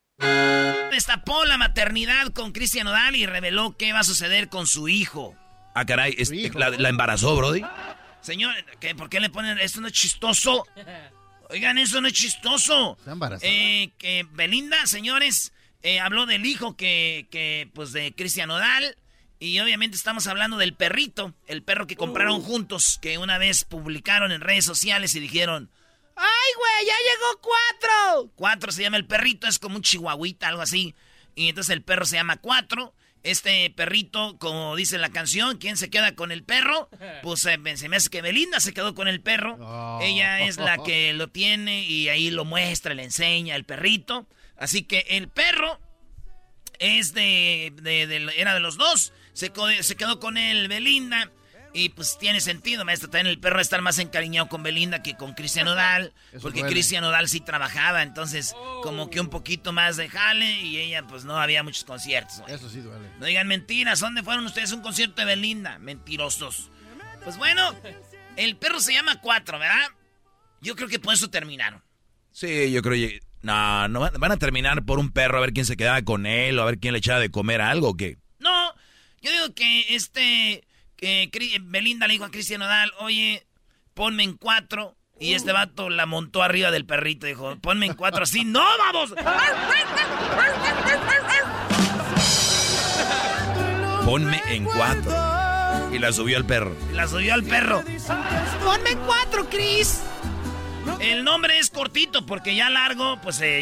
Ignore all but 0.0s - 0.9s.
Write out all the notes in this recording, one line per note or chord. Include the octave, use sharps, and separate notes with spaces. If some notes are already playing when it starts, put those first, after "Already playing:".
C#3 G#4 F5 F#6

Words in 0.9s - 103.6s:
destapó la maternidad con Cristian Odal y reveló qué va a suceder con su hijo. Ah, caray, es- la, la embarazó, Brody. Señor, ¿qué, ¿por qué le ponen esto no es chistoso? Oigan, eso no es chistoso. Está embarazada. Eh, que Belinda, señores, eh, habló del hijo que, que, pues, de Cristian Odal. Y obviamente estamos hablando del perrito, el perro que compraron juntos, que una vez publicaron en redes sociales y dijeron, ¡Ay, güey, ya llegó cuatro! Cuatro se llama el perrito, es como un chihuahuita, algo así. Y entonces el perro se llama Cuatro. Este perrito, como dice la canción, ¿quién se queda con el perro? Pues eh, se me hace que Belinda se quedó con el perro. Oh. Ella es la que lo tiene y ahí lo muestra, le enseña el perrito. Así que el perro es de, de- de- era de los dos. Se, se quedó con él Belinda. Y pues tiene sentido, maestro. También el perro va a estar más encariñado con Belinda que con Cristian Odal. Eso porque. Cristian Odal sí trabajaba. Entonces, como que un poquito más de jale. Y ella, pues no había muchos conciertos. Eso sí duele. No digan mentiras. ¿Dónde fueron ustedes a un concierto de Belinda? Mentirosos. Pues bueno, el perro se llama Cuatro, ¿verdad? Yo creo que por eso terminaron. Sí, yo creo que... No, no van van a terminar por un perro a ver quién se quedaba con él o a ver quién le echaba de comer algo o qué. No, yo digo que este, que Belinda le dijo a Cristian Odal, oye, ponme en cuatro. Y este vato la montó arriba del perrito, dijo, ponme en cuatro así. ¡No, vamos! Ponme en cuatro. Y la subió al perro. La subió al perro. Ponme en cuatro, Chris. El nombre es cortito porque ya largo, pues eh,